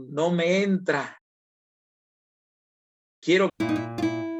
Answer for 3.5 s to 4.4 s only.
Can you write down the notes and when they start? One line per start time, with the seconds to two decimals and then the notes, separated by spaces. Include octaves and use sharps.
3.60 A#2 E4
3.69 D#4
3.76 E4
3.98 F4
4.02 E4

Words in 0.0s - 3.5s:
no me entra. Quiero